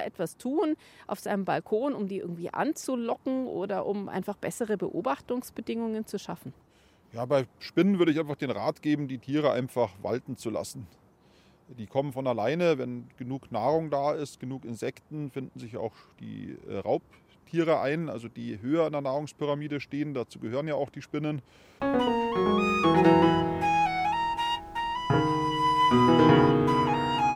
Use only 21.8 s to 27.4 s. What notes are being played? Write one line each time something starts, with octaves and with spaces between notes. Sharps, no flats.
C#4
B3
B5
A#3 A#5
F#3 C#6
G#3
D#6
E3 C#6
F#3 G#5
E3 A#5
E3 B5
G#5
F#5
G#5
A#5
A#5
A#5
B5
C#3
D#3
B2
E3
D#3
C#3
B5
G#5
A#5
G#5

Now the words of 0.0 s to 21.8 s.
etwas tun auf seinem Balkon, um die irgendwie anzulocken oder um einfach bessere Beobachtungsbedingungen zu schaffen? Ja, bei Spinnen würde ich einfach den Rat geben, die Tiere einfach walten zu lassen. Die kommen von alleine, wenn genug Nahrung da ist, genug Insekten, finden sich auch die äh, Raubtiere ein, also die höher in der Nahrungspyramide stehen. Dazu gehören ja auch die Spinnen.